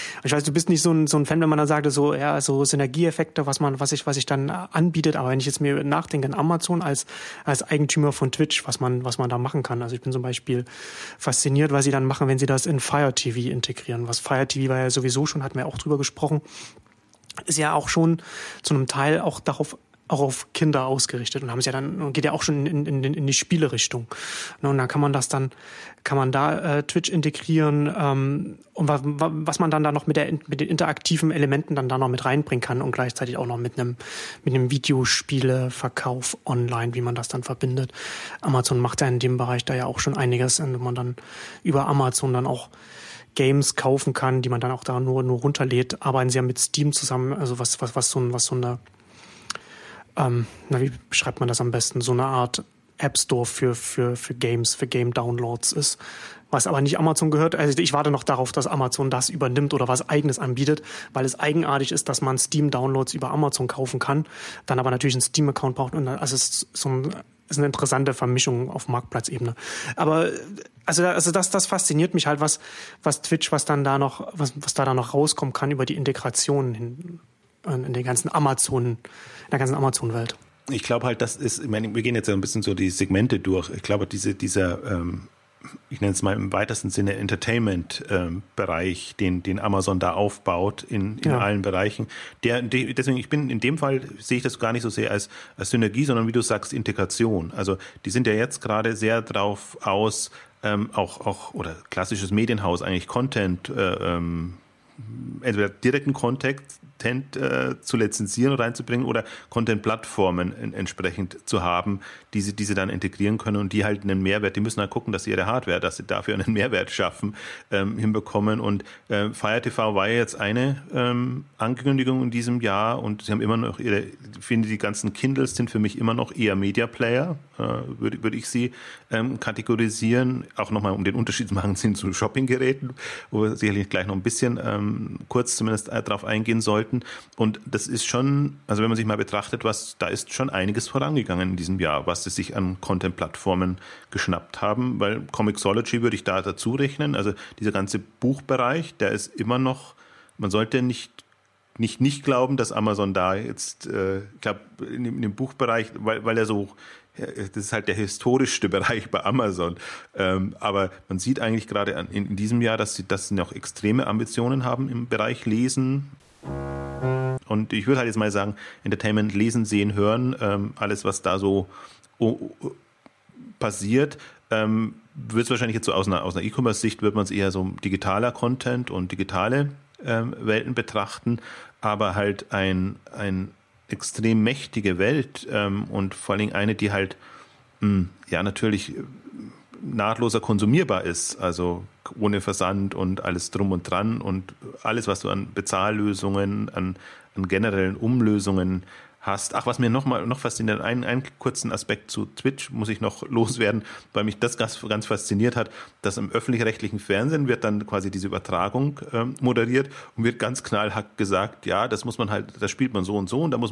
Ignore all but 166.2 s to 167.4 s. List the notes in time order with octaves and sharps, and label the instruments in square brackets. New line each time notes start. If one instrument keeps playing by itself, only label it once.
[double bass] C#2
C3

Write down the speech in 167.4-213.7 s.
Und ich würde halt jetzt mal sagen, Entertainment, Lesen, Sehen, Hören, ähm, alles, was da so oh, oh, passiert, ähm, wird es wahrscheinlich jetzt so aus einer, aus einer E-Commerce-Sicht, wird man es eher so digitaler Content und digitale ähm, Welten betrachten, aber halt ein, ein extrem mächtige Welt ähm, und vor allen Dingen eine, die halt hm, ja natürlich äh, nahtloser konsumierbar ist, also ohne Versand und alles drum und dran und alles, was du an Bezahllösungen, an, an generellen Umlösungen hast. Ach, was mir noch mal noch fasziniert, einen, einen kurzen Aspekt zu Twitch muss ich noch loswerden, weil mich das ganz, ganz fasziniert hat, dass im öffentlich-rechtlichen Fernsehen wird dann quasi diese Übertragung ähm, moderiert und wird ganz knallhack gesagt, ja, das muss man halt, das spielt man so und so und da muss